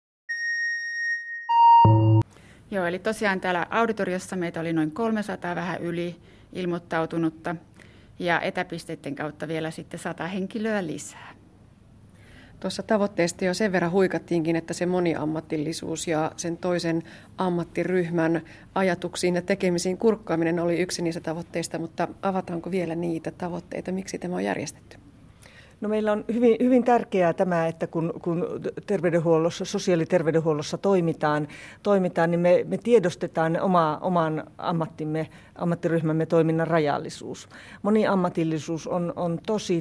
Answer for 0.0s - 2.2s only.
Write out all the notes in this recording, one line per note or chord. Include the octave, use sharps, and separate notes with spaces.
A#6
A#5
A2